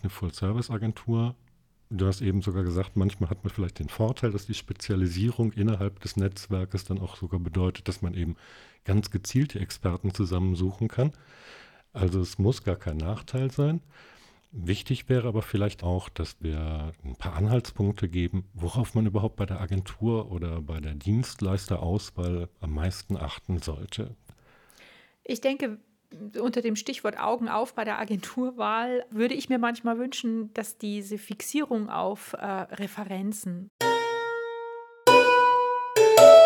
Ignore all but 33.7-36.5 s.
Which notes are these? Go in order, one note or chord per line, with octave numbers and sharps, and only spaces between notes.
A#4
B4
A4
E5